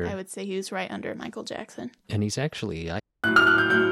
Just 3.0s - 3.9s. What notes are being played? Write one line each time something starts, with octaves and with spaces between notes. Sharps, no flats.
A2 F#3 F#6
F6
F#6
G6
A2 F#3 G6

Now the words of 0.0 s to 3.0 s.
I would say he was right under Michael Jackson. and he's actually, I